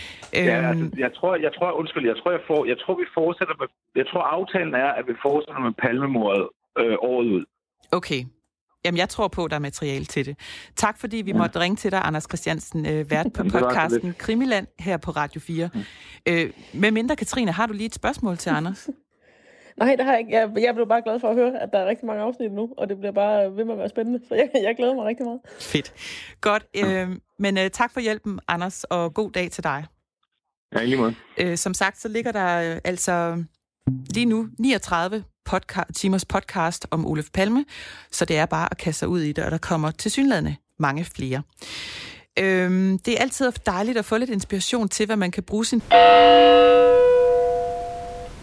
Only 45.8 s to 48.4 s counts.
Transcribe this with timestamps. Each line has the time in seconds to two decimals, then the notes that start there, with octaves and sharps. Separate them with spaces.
45.92 B4 F5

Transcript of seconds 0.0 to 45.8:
Ja, altså, øhm. jeg tror, jeg tror, undskyld, jeg tror, jeg, får, jeg tror, vi fortsætter med, jeg tror, aftalen er, at vi fortsætter med palmemordet øh, året ud. Okay. Jamen, jeg tror på, at der er materiale til det. Tak, fordi vi ja. måtte ringe til dig, Anders Christiansen, øh, vært på podcasten Krimiland her på Radio 4. Mm. Øh, med mindre, Katrine, har du lige et spørgsmål til Anders? Nej, det har jeg ikke. Jeg, jeg blev bare glad for at høre, at der er rigtig mange afsnit nu, og det bliver bare ved med at være spændende. Så jeg, jeg glæder mig rigtig meget. Fedt. Godt. Øh, men øh, tak for hjælpen, Anders, og god dag til dig. Ja, lige måde. Øh, som sagt, så ligger der øh, altså lige nu 39 podca- timers podcast om Olof Palme, så det er bare at kaste sig ud i det, og der kommer til synlædende mange flere. Øhm, det er altid dejligt at få lidt inspiration til, hvad man kan bruge sin